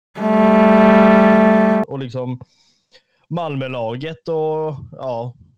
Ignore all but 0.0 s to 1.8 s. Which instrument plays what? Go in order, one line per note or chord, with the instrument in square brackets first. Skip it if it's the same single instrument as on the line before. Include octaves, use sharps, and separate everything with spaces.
[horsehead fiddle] G3 A3